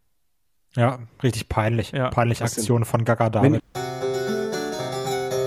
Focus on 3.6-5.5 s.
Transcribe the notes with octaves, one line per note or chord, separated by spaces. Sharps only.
C3 F#4
C3
F#4
A3
F#3 D4
D#4
C3
G4
C3 G5
F#5
C3 D#5